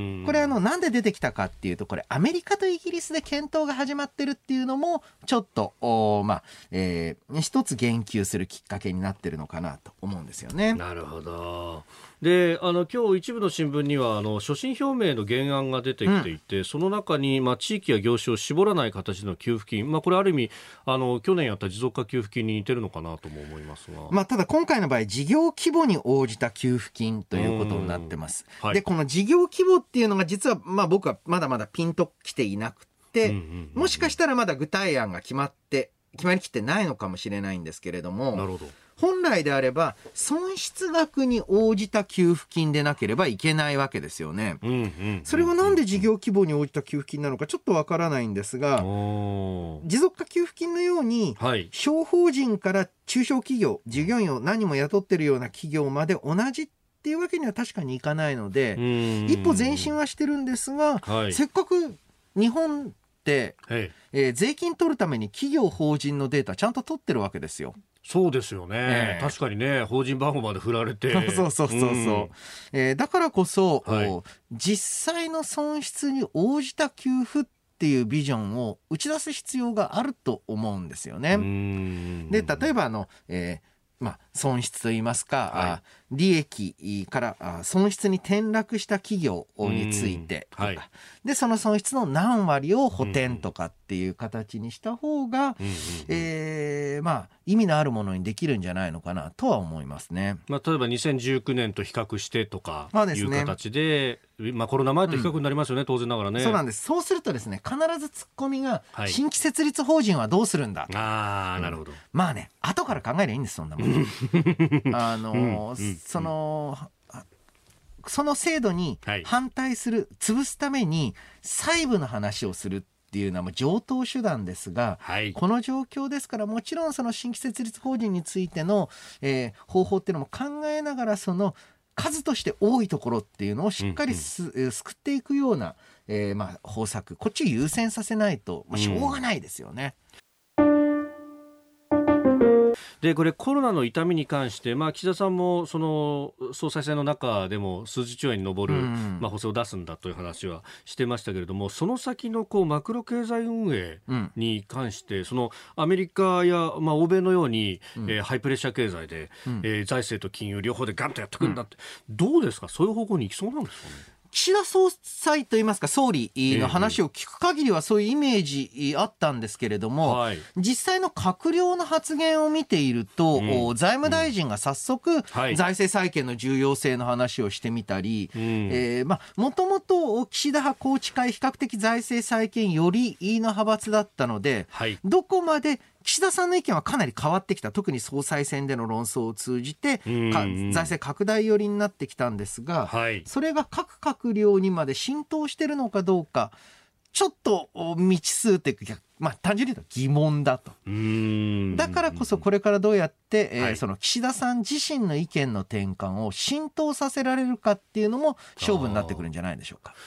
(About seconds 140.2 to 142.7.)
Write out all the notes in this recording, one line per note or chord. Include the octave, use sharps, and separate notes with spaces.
D4
D4
D4
C4
A#3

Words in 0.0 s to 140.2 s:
れあの、なんで出てきたかっていうと、これアメリカとイギリスで検討が始まってるっていうのも、ちょっと、おまあ、えー一つ言及するきっかけになってるのかなと思うんですよね。なるほど。で、あの、今日一部の新聞には、あの、所信表明の原案が出てきていて、その中に、まあ、地域や業種を絞らない形の給付金、まあ、これある意味、あの、去年やった持続化給付金に似てるのかなとも思いますが。まあ、ただ今回の場合、事業規模に応じた給付金ということになってます。うんはいで、この事業規模っていうのが実は、まあ僕はまだまだピンときていなくて、もしかしたらまだ具体案が決まって、決まりきってないのかもしれないんですけれども、なるほど。本来であれば、損失額に応じた給付金でなければいけないわけですよね。うんうん。それはなんで事業規模に応じた給付金なのかちょっとわからないんですが、持続化給付金のように、はい。小法人から中小企業、従業員を何人も雇ってるような企業まで同じっっていうわけには確かにいかないので、うん一歩前進はしてるんですが、はいせっかく日本って、えええー税金取るために企業法人のデータちゃんと取ってるわけですよ。そうですよね、ええ確かにね、法人番号まで振られて。そうそうそうそう。んえーだからこそ、はいお実際の損失に応じた給付っていうビジョンを打ち出す必要があると思うんですよね。うんで、例えばあの、えーまあ、損失といいますか、はいあ利益からあ損失に転落した企業についてはいで、その損失の何割を補填とかっていう形にした方が、うんうんえーまあ、意味のあるものにできるんじゃないのかなとは思いますね。まあ、例えば2019年と比較してとかいうそうですね形で、まあ、コロナ前と比較になりますよね、当然ながらね。そうなんです。そうするとですね、必ずツッコミが、はい新規設立法人はどうするんだ。ああ、なるほど。まあね、後から考えりゃいいんです、そんなもん。あのー、その、あその制度にはい。反対する、潰すために細部の話をするっていうのはもう上等手段ですが、はい。この状況ですから、もちろんその新規設立法人についての、えー方法っていうのも考えながら、その数として多いところっていうのをしっかりす、えー救っていくような、えーまあ、方策、こっちを優先させないと、まあ、しょうがないですよね。